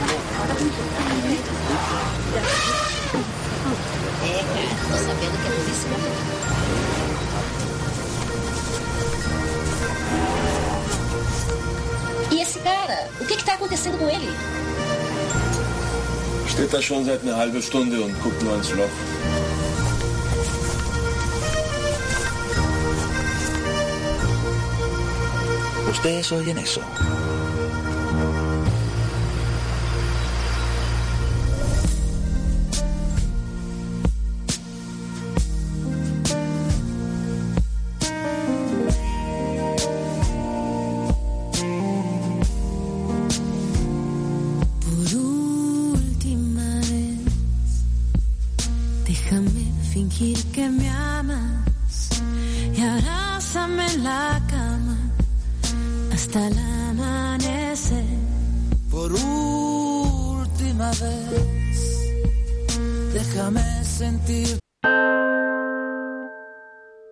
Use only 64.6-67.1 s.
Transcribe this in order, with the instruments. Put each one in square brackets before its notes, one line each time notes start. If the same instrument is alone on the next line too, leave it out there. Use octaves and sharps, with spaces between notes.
[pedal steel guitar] C4 [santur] A4 D#5 A5 [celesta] G6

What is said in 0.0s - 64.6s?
Tô sabendo que a polícia morreu. E esse cara? O que que tá acontecendo com ele? Steht da schon seit einer halben Stunde und guckt nur ans Loch. ¿Ustedes oyen eso?